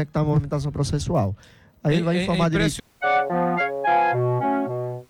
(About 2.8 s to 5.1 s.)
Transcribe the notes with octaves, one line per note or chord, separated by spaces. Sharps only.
C#3 D5 F#5
F3 B3
C#3 C#5 F5
F3 B3 F5 G#5
B2
F#3 A3 C#4
B2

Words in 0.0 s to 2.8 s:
é que está a movimentação processual. Aí é, ele vai é, informar é impressionante